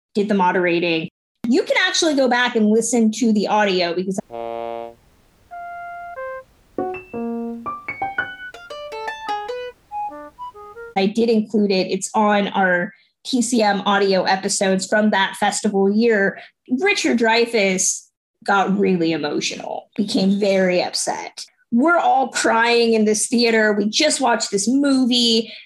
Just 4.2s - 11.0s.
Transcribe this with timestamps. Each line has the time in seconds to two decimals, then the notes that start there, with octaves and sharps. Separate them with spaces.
4.31 A#2
5.52 F5
6.16 C5
6.78 F#4
6.94 E7
7.14 A#3
7.66 D6
7.88 C#7
8.02 G5
8.18 F#6
8.54 F5
8.70 D5
8.92 A4
9.08 A5
9.29 G#4
9.48 B4
9.91 G#5
10.10 D4
10.39 B5
10.54 G#4
10.75 A#4